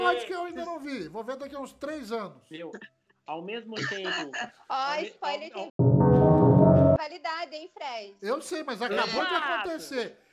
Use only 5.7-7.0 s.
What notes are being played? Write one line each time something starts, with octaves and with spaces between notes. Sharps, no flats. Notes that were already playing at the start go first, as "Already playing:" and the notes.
F#1
E2
D#3
F#1
F#2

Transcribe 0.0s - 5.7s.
conte que eu ainda não vi. Vou ver daqui a uns três anos. Meu, ao mesmo tempo. Ó, Olha- spoiler ó, tem ó.